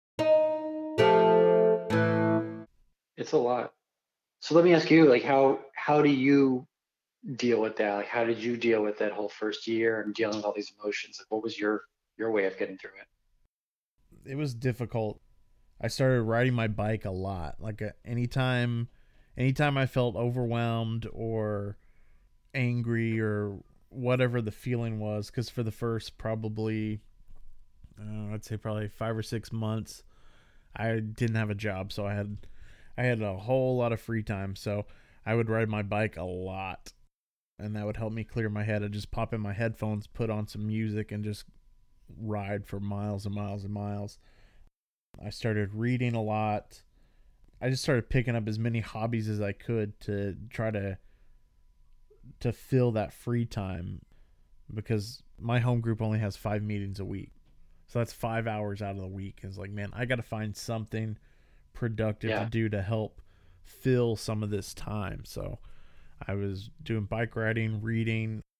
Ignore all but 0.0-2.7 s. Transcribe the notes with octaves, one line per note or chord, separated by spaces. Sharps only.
D#4
F3 A3 G4
A2 E3